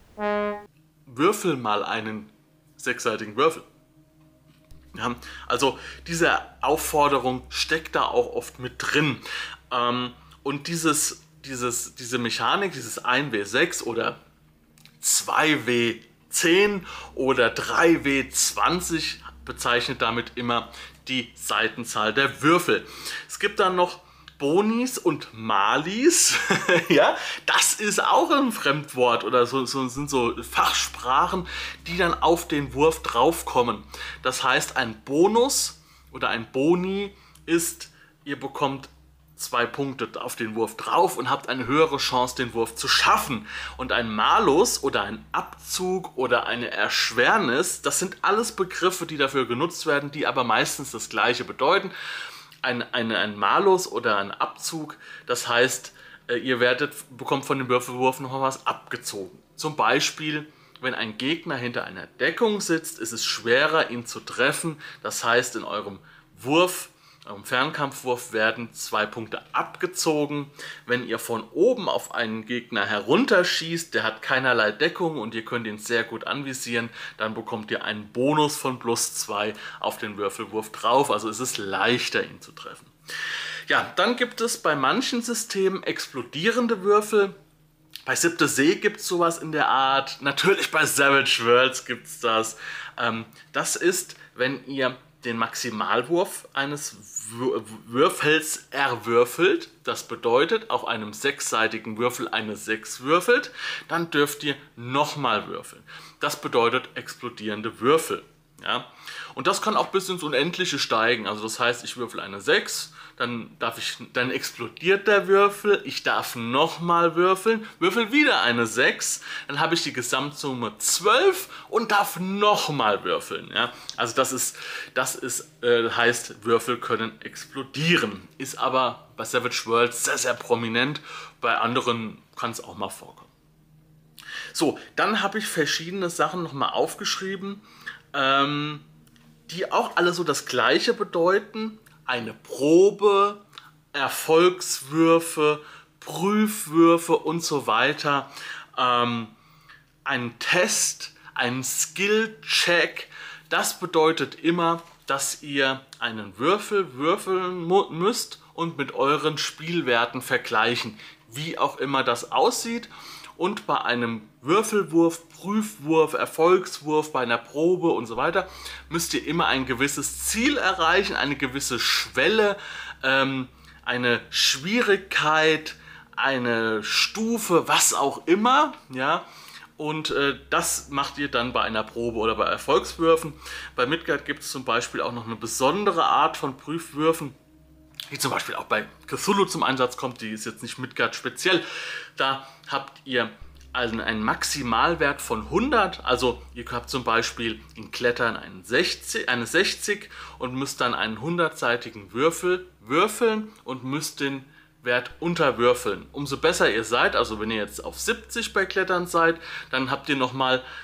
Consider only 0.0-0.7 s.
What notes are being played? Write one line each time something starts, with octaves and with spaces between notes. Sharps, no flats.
G#3